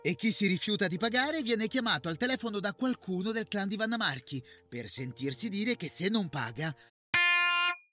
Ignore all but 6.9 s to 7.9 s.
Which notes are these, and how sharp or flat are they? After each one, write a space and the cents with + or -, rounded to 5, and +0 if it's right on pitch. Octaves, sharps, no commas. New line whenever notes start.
F4 +5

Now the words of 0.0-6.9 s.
E chi si rifiuta di pagare viene chiamato al telefono da qualcuno del clan di Vanna Marchi per sentirsi dire che se non paga